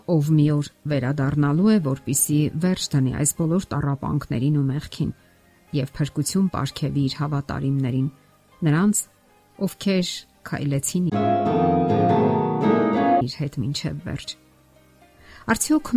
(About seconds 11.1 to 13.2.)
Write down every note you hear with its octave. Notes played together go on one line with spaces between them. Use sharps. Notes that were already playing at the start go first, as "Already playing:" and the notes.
G#3 C#4 F4 B4 E5
F2 D#3 B3 A4
D3 F3 G#3 C4
B2 D#3 F#3 A3 G#4 A5
G#3 A#3 D#4 E4 A4 D5
C#4 F4 B4 C#5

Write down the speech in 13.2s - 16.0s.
իր հետ մինչև վերջ։ Արդյոք